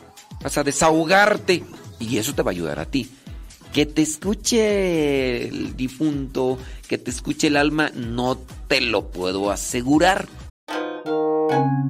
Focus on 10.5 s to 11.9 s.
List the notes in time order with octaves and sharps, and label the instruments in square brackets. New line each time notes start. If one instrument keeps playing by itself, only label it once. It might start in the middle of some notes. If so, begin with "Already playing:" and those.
[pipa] B2 F3 D#4
[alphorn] D#3 [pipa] F5
[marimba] C#3 C4 C#4 [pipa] F#5 G#5